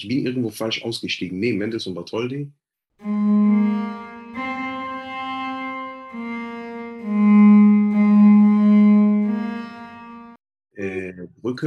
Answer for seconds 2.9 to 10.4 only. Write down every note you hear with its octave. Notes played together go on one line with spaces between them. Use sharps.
G#3
A#3
C4
C4
A#3
G#3
G#3
G#3
A#3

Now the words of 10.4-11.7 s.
Äh, Brücke.